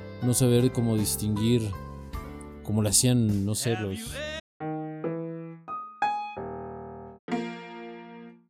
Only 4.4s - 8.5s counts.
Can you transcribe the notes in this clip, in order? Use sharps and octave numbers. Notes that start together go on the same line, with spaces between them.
D#3
E3
D#6
G#5
D#1
F3 A#3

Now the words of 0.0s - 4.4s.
no saber cómo distinguir, como lo hacían, no sé, los